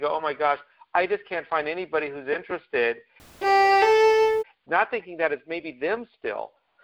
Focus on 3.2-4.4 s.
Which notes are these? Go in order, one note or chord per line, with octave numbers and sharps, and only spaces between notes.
G4
A4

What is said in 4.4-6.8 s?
Not thinking that it's maybe them still.